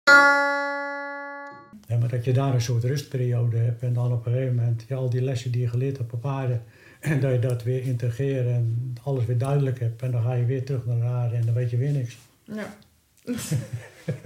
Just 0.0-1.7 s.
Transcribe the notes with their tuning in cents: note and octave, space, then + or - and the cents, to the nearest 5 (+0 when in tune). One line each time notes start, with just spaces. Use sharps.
C#4 +35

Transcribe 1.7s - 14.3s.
Ja, maar dat je daar een soort rustperiode hebt en dan op een gegeven moment ja, al die lessen die je geleerd hebt op aarde en dat je dat weer integreert en alles weer duidelijk hebt en dan ga je weer terug naar de aarde en dan weet je weer niks. Ja.